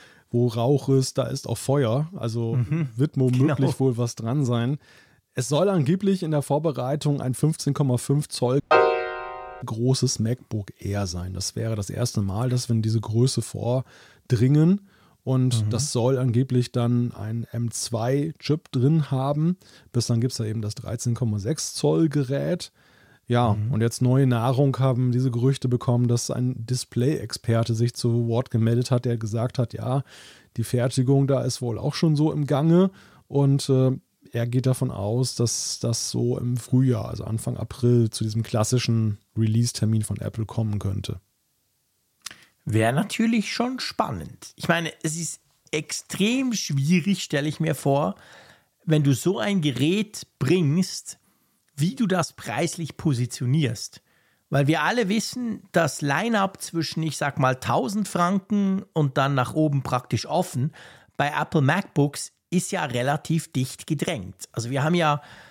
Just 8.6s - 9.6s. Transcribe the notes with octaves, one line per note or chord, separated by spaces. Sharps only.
F#4 G4 A#4 C5 D#5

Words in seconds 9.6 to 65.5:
großes MacBook Air sein. Das wäre das erste Mal, dass wir in diese Größe vordringen. Und mhm. das soll angeblich dann ein M2-Chip drin haben. Bis dann gibt es da eben das 13,6 Zoll Gerät. Ja, mhm. und jetzt neue Nahrung haben diese Gerüchte bekommen, dass ein Display-Experte sich zu Wort gemeldet hat, der gesagt hat, ja, die Fertigung da ist wohl auch schon so im Gange und äh, er geht davon aus, dass das so im Frühjahr, also Anfang April, zu diesem klassischen Release-Termin von Apple kommen könnte. Wäre natürlich schon spannend. Ich meine, es ist extrem schwierig, stelle ich mir vor, wenn du so ein Gerät bringst, wie du das preislich positionierst. Weil wir alle wissen, das Line-up zwischen, ich sag mal, 1000 Franken und dann nach oben praktisch offen bei Apple MacBooks ist ja relativ dicht gedrängt. Also wir haben ja,